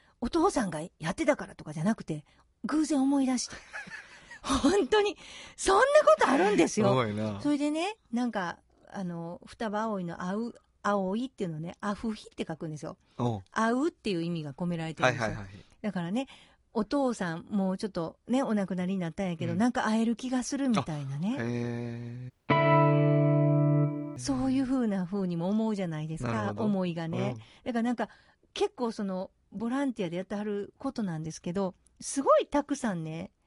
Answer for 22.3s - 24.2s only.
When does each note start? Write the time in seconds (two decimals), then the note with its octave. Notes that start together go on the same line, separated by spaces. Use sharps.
22.50 D3 E4 A4 E5 B5